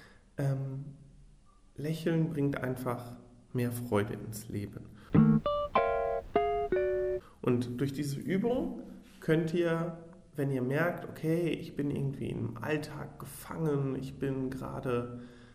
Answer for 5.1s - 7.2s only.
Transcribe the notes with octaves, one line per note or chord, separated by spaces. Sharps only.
D3 D#3 F3 A3 A#3
D5
A#4 C#5 E5 F5 G5 C6
G#4 F5
F#4 D5